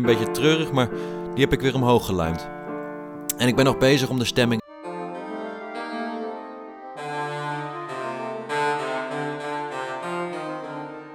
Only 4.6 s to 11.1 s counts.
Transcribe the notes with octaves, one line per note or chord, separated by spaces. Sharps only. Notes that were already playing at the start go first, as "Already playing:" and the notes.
Already playing: D5
D#4
F3 A4
C4
G3 D#4
A3
F5
G4
A#3 D#4
A3
A4
C4
D#5
D#4
G4
C4
D3 D5
F4
D5
D#4
D#5
F4
C3 F4
A#3
A4
A3
D3 D#5
D#4
C3 C5
C4
D3 D5
D4
D3 F5
F4
C3 D5
F4
F3 D#5
D#4
D#3 C5
C4
D3 A#4
D#4
A5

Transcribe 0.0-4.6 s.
beetje treurig, maar die heb ik weer omhoog gelijmd. En ik ben nog bezig om de stemming